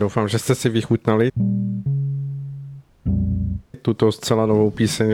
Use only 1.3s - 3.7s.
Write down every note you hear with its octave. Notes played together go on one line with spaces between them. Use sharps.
A#2 G3
C#3
B1 F2 A#2 G3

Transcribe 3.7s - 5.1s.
tuto zcela novou píseň